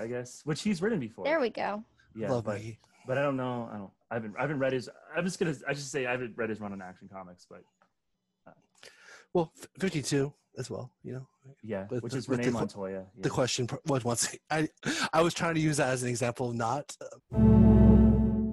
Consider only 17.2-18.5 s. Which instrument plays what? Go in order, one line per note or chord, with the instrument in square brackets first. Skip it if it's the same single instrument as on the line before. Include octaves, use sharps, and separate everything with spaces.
[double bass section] C2 A2 F#3 A3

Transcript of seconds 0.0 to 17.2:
I guess, which he's written before. there we go. yeah, love but Maggie. but I don't know. I don't. I haven't. I haven't read his. I'm just gonna. I just say I haven't read his run on Action Comics, but Well, 52 as well, you know. yeah, With which the- is with Renee the Montoya. Yeah. The question pr- was once I I was trying to use that as an example of not uh,